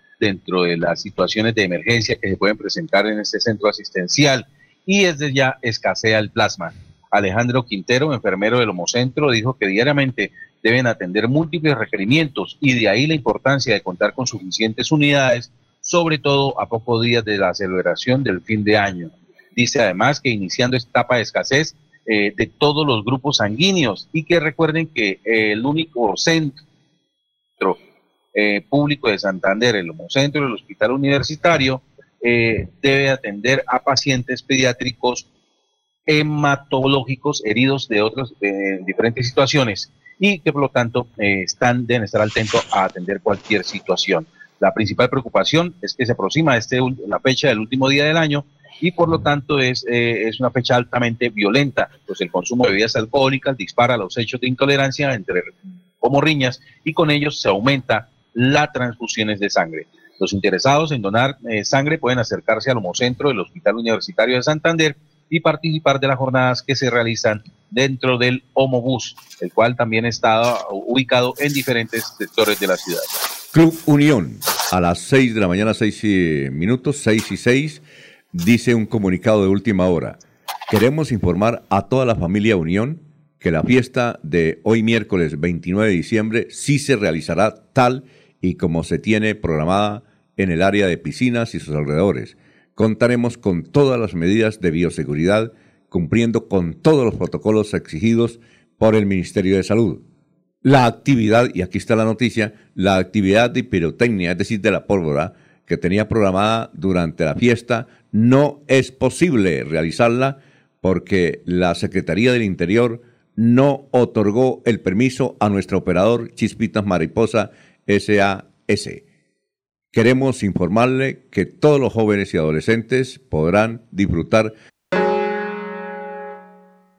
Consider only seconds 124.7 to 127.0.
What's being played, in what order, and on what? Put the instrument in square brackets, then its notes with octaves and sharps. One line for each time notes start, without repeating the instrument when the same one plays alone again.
[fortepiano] F#3 G#3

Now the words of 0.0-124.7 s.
dentro de las situaciones de emergencia que se pueden presentar en este centro asistencial y desde ya escasea el plasma. Alejandro Quintero, enfermero del Homocentro, dijo que diariamente deben atender múltiples requerimientos y de ahí la importancia de contar con suficientes unidades, sobre todo a pocos días de la celebración del fin de año. Dice además que iniciando esta etapa de escasez, eh, de todos los grupos sanguíneos y que recuerden que eh, el único centro eh, público de Santander, el Homocentro del Hospital Universitario, debe atender a pacientes pediátricos hematológicos heridos de otras diferentes situaciones y que por lo tanto están deben estar atentos a atender cualquier situación. La principal preocupación es que se aproxima este, la fecha del último día del año y por lo tanto es, eh, es una fecha altamente violenta, pues el consumo de bebidas alcohólicas dispara los hechos de intolerancia entre como riñas y con ellos se aumenta las transfusiones de sangre. Los interesados en donar eh, sangre pueden acercarse al Homocentro del Hospital Universitario de Santander y participar de las jornadas que se realizan dentro del Homobús, el cual también está ubicado en diferentes sectores de la ciudad. Club Unión, a las 6 de la mañana, 6 minutos, 6 y 6 dice un comunicado de última hora. Queremos informar a toda la familia Unión que la fiesta de hoy miércoles 29 de diciembre sí se realizará tal y como se tiene programada en el área de piscinas y sus alrededores. Contaremos con todas las medidas de bioseguridad, cumpliendo con todos los protocolos exigidos por el Ministerio de Salud. La actividad, y aquí está la noticia, la actividad de pirotecnia, es decir, de la pólvora, que tenía programada durante la fiesta, no es posible realizarla porque la Secretaría del Interior no otorgó el permiso a nuestro operador Chispitas Mariposa SAS. Queremos informarle que todos los jóvenes y adolescentes podrán disfrutar